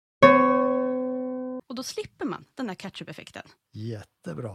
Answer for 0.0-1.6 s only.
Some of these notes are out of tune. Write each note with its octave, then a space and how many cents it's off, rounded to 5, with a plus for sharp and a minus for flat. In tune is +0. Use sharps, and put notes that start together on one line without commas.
C4 -45 C#5 +0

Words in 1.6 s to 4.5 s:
Och då slipper man den där catch-up-effekten. jättebra.